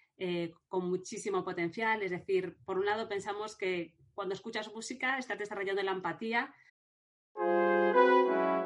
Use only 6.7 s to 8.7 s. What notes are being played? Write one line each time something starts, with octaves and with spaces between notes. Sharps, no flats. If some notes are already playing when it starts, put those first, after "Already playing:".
G3 F4 G#4 C5
C4 F#4 B4
F#3 G#3 C#4 E4 F#4